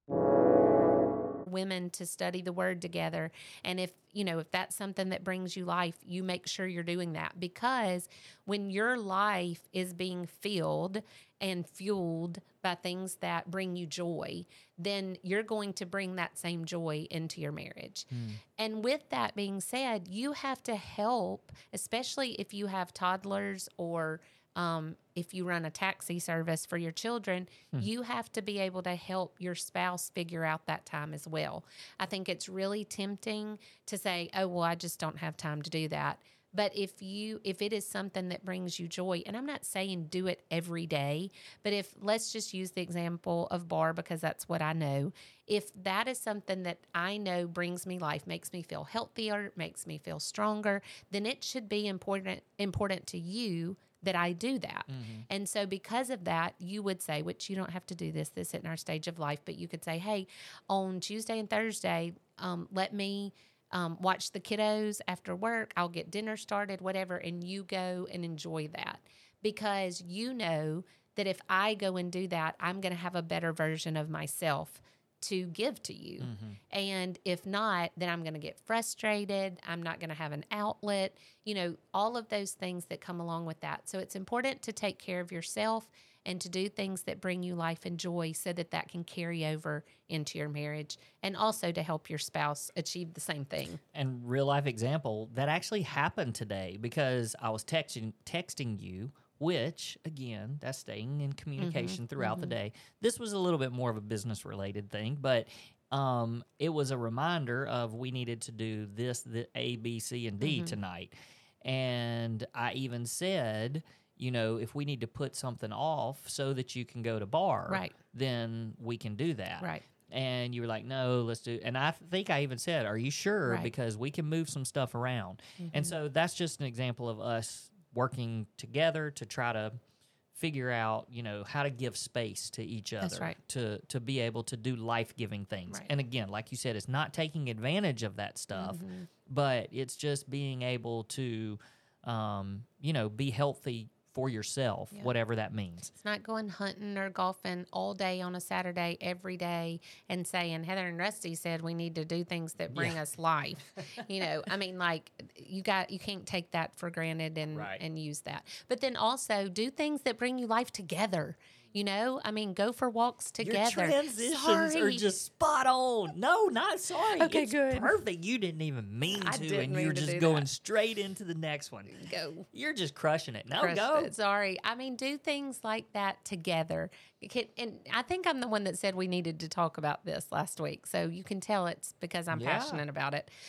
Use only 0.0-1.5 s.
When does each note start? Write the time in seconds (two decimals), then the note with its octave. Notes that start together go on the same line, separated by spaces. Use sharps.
0.11 B1 G2 C#3 E3